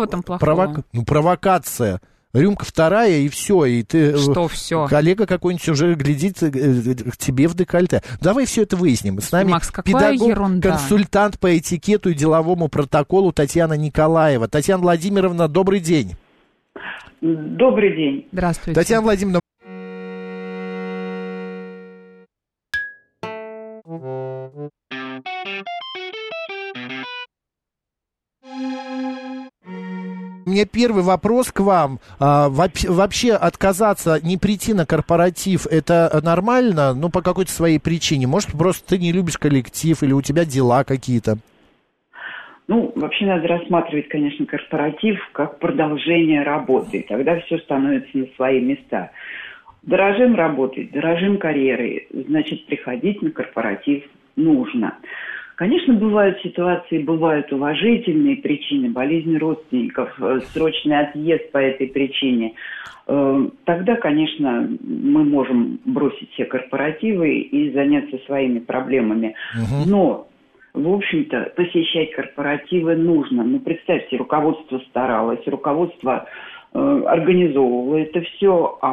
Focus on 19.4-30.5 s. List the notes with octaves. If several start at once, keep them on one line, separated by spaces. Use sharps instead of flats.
F#3 A#4
G#6
A3
E3
C3
D3
C3
F#4
G3
F5
C6
F#4
A4
E5
G4
B2
C3
B4
C4 G#5
F#3 A#4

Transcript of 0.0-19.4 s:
в этом плохого? провока- Ну, провокация. Рюмка вторая, и все. И ты, э, Что всё? Коллега какой-нибудь уже глядит э, э, к тебе в декольте. Давай все это выясним. С нами Макс, педагог, ерунда. консультант по этикету и деловому протоколу Татьяна Николаева. Татьяна Владимировна, добрый день. Добрый день. Здравствуйте. Татьяна Владимировна,